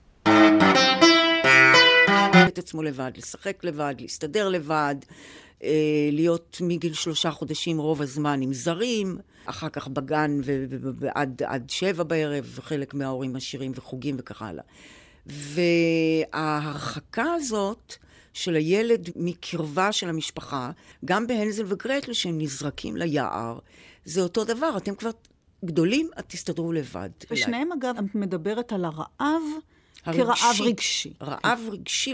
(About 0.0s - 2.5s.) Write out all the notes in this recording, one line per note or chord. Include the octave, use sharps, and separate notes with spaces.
G#2
F#2
C4
E4
C3
B4
G3
F3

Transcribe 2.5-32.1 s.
את עצמו לבד, לשחק לבד, להסתדר לבד, אה, להיות מגיל שלושה חודשים רוב הזמן עם זרים, אחר כך בגן ועד שבע בערב, וחלק מההורים עשירים וחוגים וכך הלאה. וההרחקה הזאת של הילד מקרבה של המשפחה, גם בהנזל וגרטל שהם נזרקים ליער, זה אותו דבר, אתם כבר גדולים, את תסתדרו לבד. ושניהם אגב, את מדברת על הרעב. הרגשי. כרעב רגשי. רעב רגשי